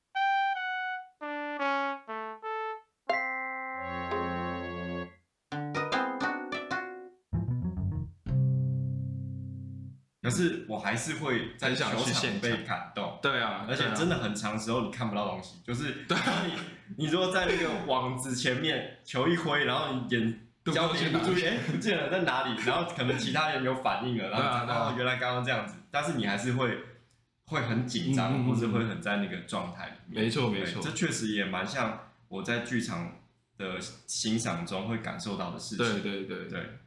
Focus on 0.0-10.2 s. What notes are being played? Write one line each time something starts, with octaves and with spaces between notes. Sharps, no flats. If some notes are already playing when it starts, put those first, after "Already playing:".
G5
F#5
D4
C#4
A3
A4
C4 F5 B6 C7
F2 C#5
G#3
D3
A#4 B4 D#5
G#3 B3 C4 E4 C5 F5
D4 D#4 F#4
D5 E5
F4 F#4
G#2 E3 F3
B2 B3
F2 F#3
G1 F#2
F1 B1 D#3
G2 C3